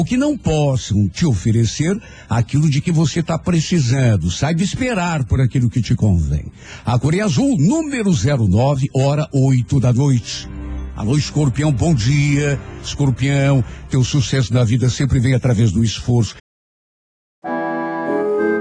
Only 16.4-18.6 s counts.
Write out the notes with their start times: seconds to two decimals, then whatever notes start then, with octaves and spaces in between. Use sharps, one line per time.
17.44 E3 G3 B3 E4 F#5
18.06 G#3 D4 F#4 G#4
18.38 F#2 A3 E4 C5